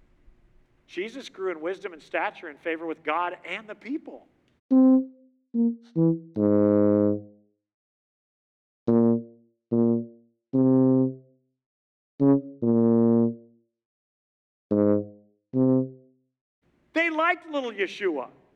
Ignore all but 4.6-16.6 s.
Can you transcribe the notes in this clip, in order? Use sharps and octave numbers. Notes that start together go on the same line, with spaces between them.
C4
A#3
E3
G#2
A#2
A#2
C3
C#3
A#2
G#2
C3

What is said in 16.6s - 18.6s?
They liked little Yeshua.